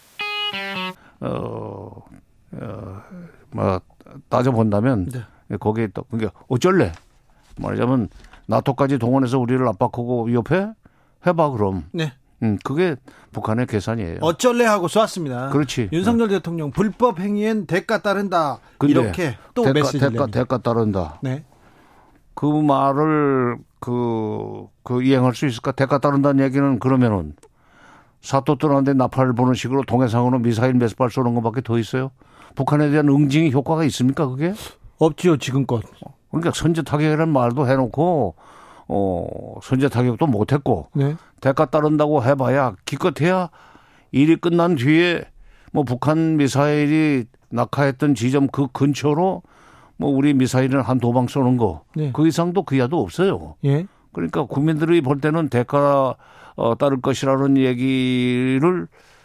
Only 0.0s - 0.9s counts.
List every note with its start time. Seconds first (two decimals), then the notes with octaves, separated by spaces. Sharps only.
0.21 G#4
0.53 G3
0.76 F#3